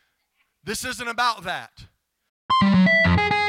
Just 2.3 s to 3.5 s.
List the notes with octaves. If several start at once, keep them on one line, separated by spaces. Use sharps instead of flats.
C6
G3
F#3
E5
F2
G#4
G#4